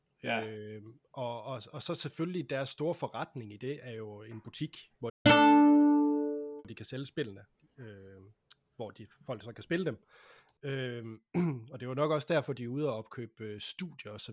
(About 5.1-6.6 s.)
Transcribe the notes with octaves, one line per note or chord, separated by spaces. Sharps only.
D4 A4